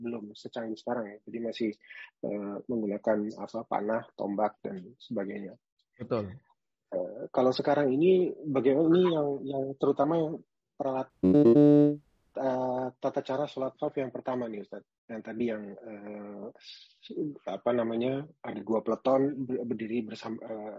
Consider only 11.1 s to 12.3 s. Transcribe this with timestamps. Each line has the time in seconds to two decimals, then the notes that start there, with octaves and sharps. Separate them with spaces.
11.23 F#2
11.34 D3
11.44 A#2
11.55 D3